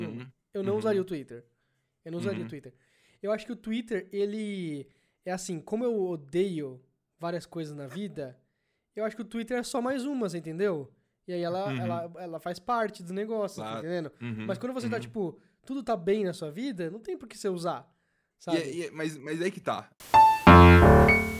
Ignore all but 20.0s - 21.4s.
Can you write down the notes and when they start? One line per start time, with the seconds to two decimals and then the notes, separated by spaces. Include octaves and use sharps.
20.14 A5
20.47 F2
20.82 D1
21.08 C#7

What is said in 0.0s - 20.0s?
nenhuma. Eu não Uhum. usaria o Twitter. Eu não usaria Uhum. o Twitter. Eu acho que o Twitter, ele. É assim, como eu odeio várias coisas na vida, eu acho que o Twitter é só mais uma, você entendeu? E aí ela, Uhum. ela, ela faz parte do negócio, tá Claro. entendendo? Uhum. Mas quando você tá, Uhum. tipo, tudo tá bem na sua vida, não tem por que você usar. E Sabe? é- e é- mas, mas aí que tá.